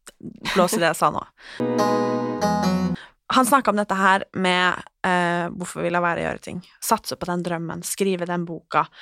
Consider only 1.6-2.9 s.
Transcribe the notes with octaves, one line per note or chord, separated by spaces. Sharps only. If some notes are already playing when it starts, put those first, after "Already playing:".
Already playing: B2 A#3 D#4 G#4 B4
G#3
F2 F3 G#3 B3
F#3